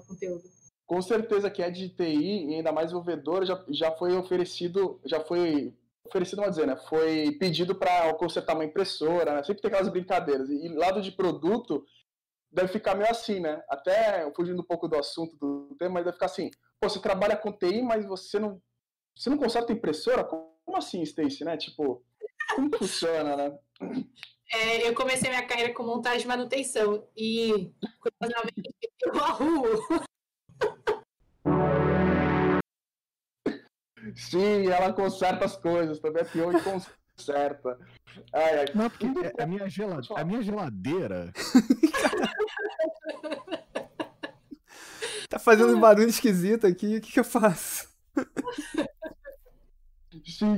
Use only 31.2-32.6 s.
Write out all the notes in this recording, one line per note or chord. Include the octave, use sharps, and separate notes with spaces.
E2 D3 F#3